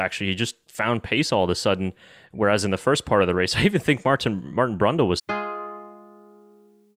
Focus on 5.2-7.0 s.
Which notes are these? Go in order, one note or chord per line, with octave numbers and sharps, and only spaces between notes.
G#3 F4 G#4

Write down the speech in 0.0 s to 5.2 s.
Actually, he just found pace all of a sudden. Whereas in the first part of the race, I even think Martin Martin Brundle was